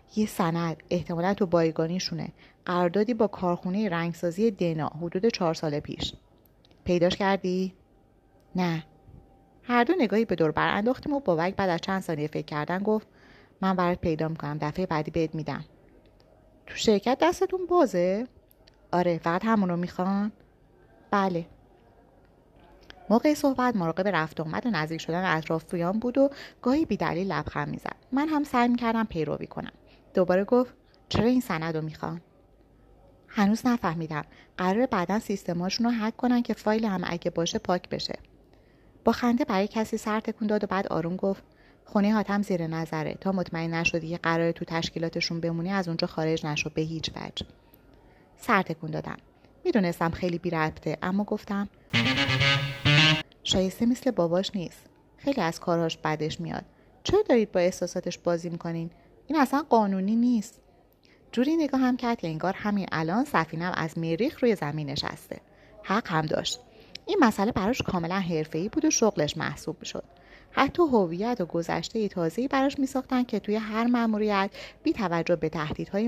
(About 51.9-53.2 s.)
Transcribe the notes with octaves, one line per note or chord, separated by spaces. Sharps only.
A#2
C3
C#3
C3
C#3
D3
D#3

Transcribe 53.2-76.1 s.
شایسته مثل باباش نیست. خیلی از کارهاش بدش میاد. چرا دارید با احساساتش بازی می‌کنین؟ این اصلا قانونی نیست. جوری نگاه هم کرد که انگار همین الان سفینم از مریخ روی زمین نشسته. حق هم داشت. این مسئله براش کاملا حرفه‌ای بود و شغلش محسوب شد. حتی هویت و گذشته تازه‌ای براش میساختن که توی هر مأموریت بی توجه به تهدیدهای